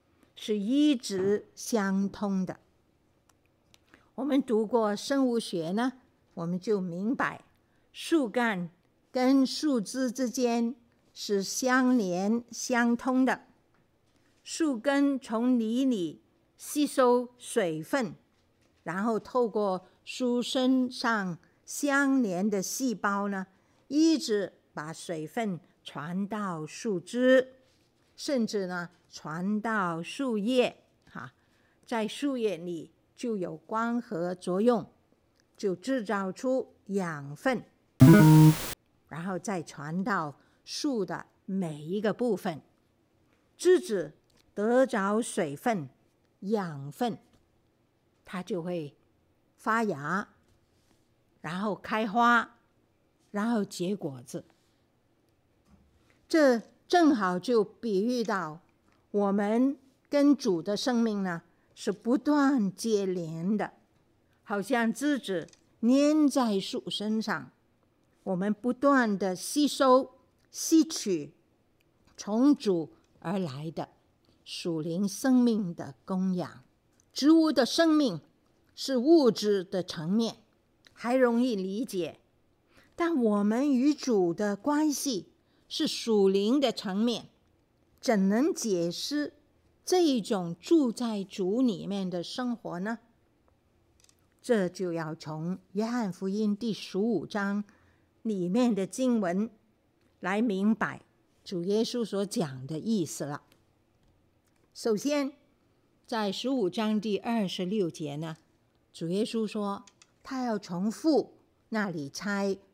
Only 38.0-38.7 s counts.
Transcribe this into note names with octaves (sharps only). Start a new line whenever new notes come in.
C3
E3
G#3
D#3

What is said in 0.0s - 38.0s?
是一直相通的。我们读过生物学呢，我们就明白树干跟树枝之间是相连相通的。树根从泥里吸收水分，然后透过树身上相连的细胞呢，一直把水分传到树枝，甚至呢传到树叶。哈，在树叶里。就有光合作用，就制造出养分，